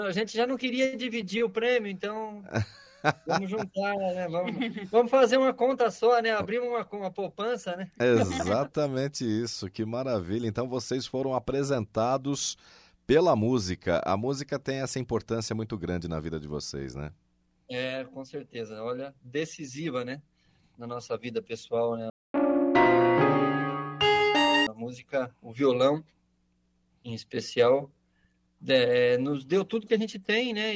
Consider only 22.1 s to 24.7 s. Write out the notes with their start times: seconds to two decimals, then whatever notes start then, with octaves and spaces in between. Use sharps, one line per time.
22.34 C#4 D4 F4
22.75 B2 D#4 F4 C5 A#5 B6
23.18 D3 C#4 G4 G#4 D#6
24.01 G#4 F7
24.35 D4 A#5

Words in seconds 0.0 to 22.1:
a gente já não queria dividir o prêmio, então vamos juntar, né? Vamos, vamos fazer uma conta só, né? Abrir uma, uma poupança, né? Exatamente isso, que maravilha. Então vocês foram apresentados pela música. A música tem essa importância muito grande na vida de vocês, né? É, com certeza. Olha, decisiva, né? Na nossa vida pessoal, né?